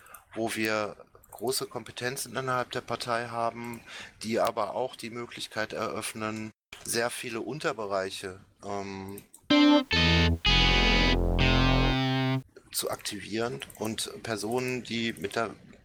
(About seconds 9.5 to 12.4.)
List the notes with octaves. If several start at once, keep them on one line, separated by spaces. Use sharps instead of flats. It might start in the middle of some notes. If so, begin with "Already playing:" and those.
C4 D4
E2 A4 D#5
F1 B3 G#4
C3